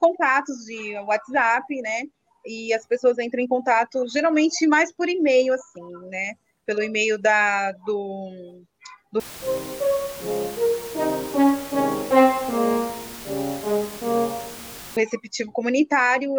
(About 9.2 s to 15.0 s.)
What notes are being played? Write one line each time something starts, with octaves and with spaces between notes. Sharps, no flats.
C3 D#3 G3 C5
C#5
C#3 F3 G#3
A#4
C3 D#3 G3 D#4
C#4
C3 D#3 G#3 C#4
C4
A#2 G#3 A#3
C#3 G3
G#3
C#3 G3 A#3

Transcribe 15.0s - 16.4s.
receptivo comunitário,